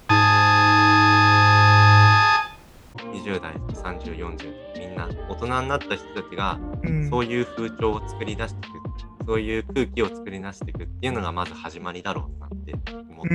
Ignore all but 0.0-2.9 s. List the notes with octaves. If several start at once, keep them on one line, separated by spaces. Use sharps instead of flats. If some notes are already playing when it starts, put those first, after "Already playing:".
G#2 G#5 A5 D#6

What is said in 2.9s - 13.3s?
20代、30、40、みん な大人になった人たちが、うん。そういう風潮を作り出していく、そういう空気を作り出していくっていうのがまず始まりだろうなって思った。